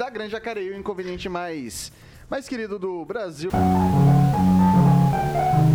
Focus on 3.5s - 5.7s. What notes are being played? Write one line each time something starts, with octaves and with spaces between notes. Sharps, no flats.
F#2 F#5
A5
G#5
C#3 F3
F#5
F#2 G#5
A5
C#3 F3
G#5
D2 G5
F5
F#5
C3 D#3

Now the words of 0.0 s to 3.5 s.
da Grande Jacareí, o inconveniente mais, mais querido do Brasil,